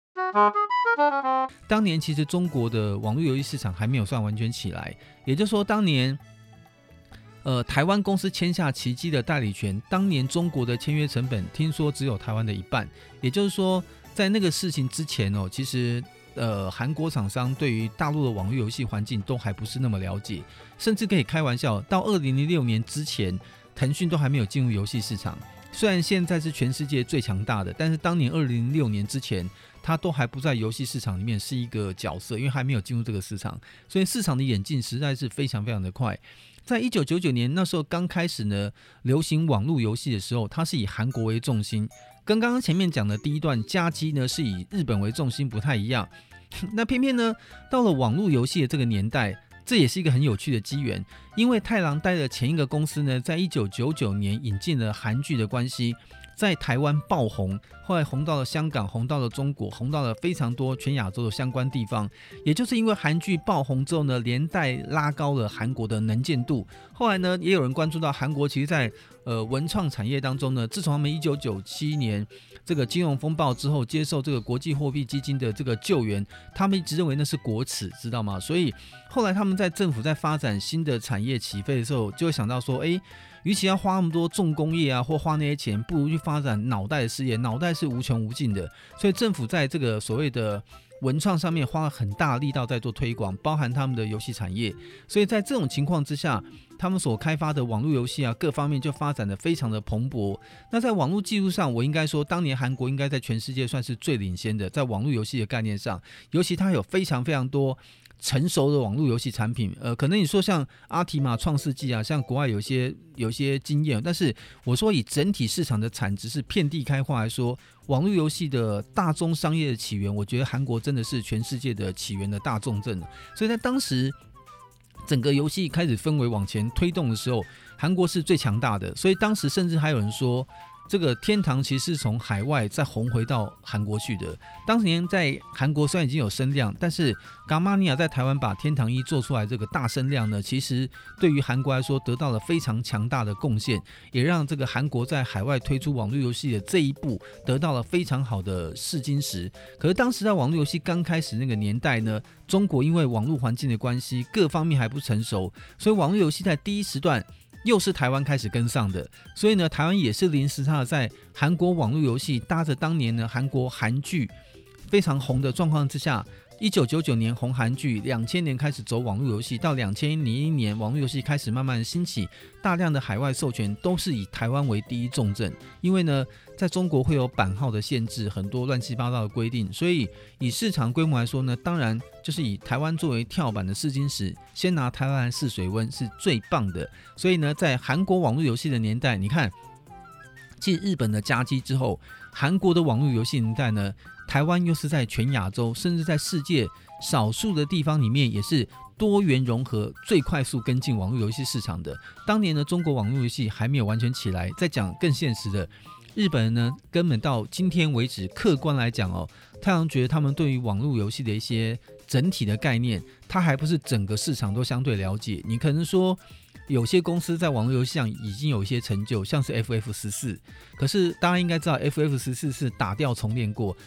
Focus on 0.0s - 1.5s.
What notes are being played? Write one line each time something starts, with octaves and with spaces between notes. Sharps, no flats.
F#4
G#3
G#4
B5
A#4
D4
C#4
C4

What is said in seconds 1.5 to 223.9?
当年其实中国的网络游戏市场还没有算完全起来，也就是说，当年呃台湾公司签下奇迹的代理权，当年中国的签约成本听说只有台湾的一半。也就是说，在那个事情之前哦，其实。呃，韩国厂商对于大陆的网络游戏环境都还不是那么了解，甚至可以开玩笑，到二零零六年之前，腾讯都还没有进入游戏市场。虽然现在是全世界最强大的，但是当年二零零六年之前，它都还不在游戏市场里面是一个角色，因为还没有进入这个市场，所以市场的演进实在是非常非常的快。在一九九九年那时候刚开始呢，流行网络游戏的时候，它是以韩国为重心。跟刚刚前面讲的第一段加机呢，是以日本为重心，不太一样。那偏偏呢，到了网络游戏的这个年代，这也是一个很有趣的机缘，因为太郎待的前一个公司呢，在一九九九年引进了韩剧的关系。在台湾爆红，后来红到了香港，红到了中国，红到了非常多全亚洲的相关地方。也就是因为韩剧爆红之后呢，连带拉高了韩国的能见度。后来呢，也有人关注到韩国，其实在呃文创产业当中呢，自从他们一九九七年这个金融风暴之后，接受这个国际货币基金的这个救援，他们一直认为那是国耻，知道吗？所以后来他们在政府在发展新的产业起飞的时候，就会想到说，哎。与其要花那么多重工业啊，或花那些钱，不如去发展脑袋的事业。脑袋是无穷无尽的，所以政府在这个所谓的文创上面花了很大力道在做推广，包含他们的游戏产业。所以在这种情况之下，他们所开发的网络游戏啊，各方面就发展的非常的蓬勃。那在网络技术上，我应该说，当年韩国应该在全世界算是最领先的，在网络游戏的概念上，尤其它有非常非常多。成熟的网络游戏产品，呃，可能你说像阿提玛、创世纪啊，像国外有些有些经验，但是我说以整体市场的产值是遍地开花来说，网络游戏的大宗商业的起源，我觉得韩国真的是全世界的起源的大重镇。所以在当时整个游戏开始氛围往前推动的时候，韩国是最强大的。所以当时甚至还有人说。这个天堂其实是从海外再红回到韩国去的。当年在韩国虽然已经有声量，但是 Gamania 在台湾把天堂一做出来，这个大声量呢，其实对于韩国来说得到了非常强大的贡献，也让这个韩国在海外推出网络游戏的这一步得到了非常好的试金石。可是当时在网络游戏刚开始那个年代呢，中国因为网络环境的关系，各方面还不成熟，所以网络游戏在第一时段。又是台湾开始跟上的，所以呢，台湾也是临时差在韩国网络游戏搭着当年呢韩国韩剧非常红的状况之下。一九九九年红韩剧，两千年开始走网络游戏，到两千零一年网络游戏开始慢慢兴起，大量的海外授权都是以台湾为第一重镇。因为呢，在中国会有版号的限制，很多乱七八糟的规定，所以以市场规模来说呢，当然就是以台湾作为跳板的试金石，先拿台湾来试水温是最棒的。所以呢，在韩国网络游戏的年代，你看，继日本的家机之后，韩国的网络游戏年代呢？台湾又是在全亚洲，甚至在世界少数的地方里面，也是多元融合、最快速跟进网络游戏市场的。当年的，中国网络游戏还没有完全起来。再讲更现实的，日本人呢，根本到今天为止，客观来讲哦，太阳觉得他们对于网络游戏的一些整体的概念，他还不是整个市场都相对了解。你可能说。有些公司在网络游戏上已经有一些成就，像是 FF 十四。可是大家应该知道，FF 十四是打掉重练过。